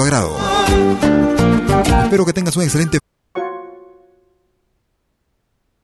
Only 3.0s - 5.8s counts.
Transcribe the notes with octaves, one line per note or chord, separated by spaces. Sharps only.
F4 F#4 C#5 F#5 C#6